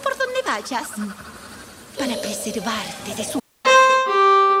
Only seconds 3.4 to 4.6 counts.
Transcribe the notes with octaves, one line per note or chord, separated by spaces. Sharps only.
C5
G4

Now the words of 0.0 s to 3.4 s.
por donde vayas. Para preservarte de su